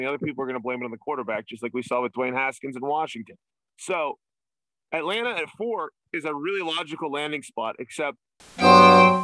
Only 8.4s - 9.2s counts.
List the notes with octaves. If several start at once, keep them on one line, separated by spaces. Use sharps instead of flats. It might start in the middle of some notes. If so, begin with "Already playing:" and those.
G2 F#3 B3 C5 G5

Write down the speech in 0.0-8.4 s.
the other people are going to blame it on the quarterback, just like we saw with Dwayne Haskins in Washington. So, Atlanta at four is a really logical landing spot, except